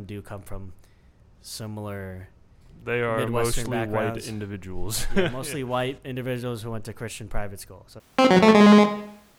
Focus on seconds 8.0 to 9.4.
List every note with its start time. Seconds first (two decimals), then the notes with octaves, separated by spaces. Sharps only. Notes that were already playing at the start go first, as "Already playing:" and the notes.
8.19 C4
8.31 F#3
8.43 A3
8.55 G#3